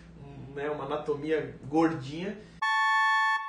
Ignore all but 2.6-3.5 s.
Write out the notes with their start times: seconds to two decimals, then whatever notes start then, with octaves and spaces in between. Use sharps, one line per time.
2.62 A5 C#6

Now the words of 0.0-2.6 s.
um, né, uma anatomia gordinha